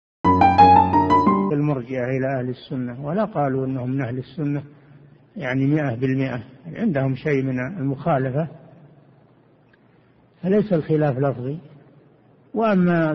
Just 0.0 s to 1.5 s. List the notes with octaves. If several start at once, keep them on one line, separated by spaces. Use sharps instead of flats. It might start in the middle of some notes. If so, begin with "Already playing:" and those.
F#2 B5
G5
F#2 G#5
A5
D3 A#5
B5
G3 C6